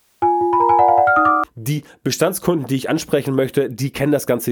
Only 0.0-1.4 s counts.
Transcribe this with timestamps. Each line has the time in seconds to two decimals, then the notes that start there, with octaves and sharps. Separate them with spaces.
0.22 F4 G#5
0.41 F4
0.53 B5
0.60 A#4 A#5
0.69 G#5
0.79 D5 F#5
0.88 F5
0.98 D5 F#5
1.07 F6
1.16 D#4 D#6
1.25 D6